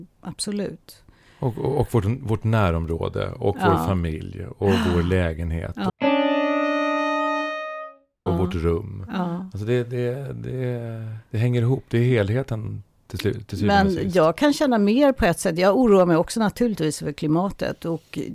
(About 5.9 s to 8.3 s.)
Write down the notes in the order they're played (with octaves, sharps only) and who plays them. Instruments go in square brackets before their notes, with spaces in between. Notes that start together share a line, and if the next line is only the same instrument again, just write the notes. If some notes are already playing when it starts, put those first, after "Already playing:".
[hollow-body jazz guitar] C#4 [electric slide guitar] D4 [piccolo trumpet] D#5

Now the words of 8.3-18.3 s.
och vårt rum. Ja. Alltså det, det, det, det hänger ihop, det är helheten till, slut, till Men jag kan känna mer på ett sätt. Jag oroar mig också naturligtvis för klimatet. Och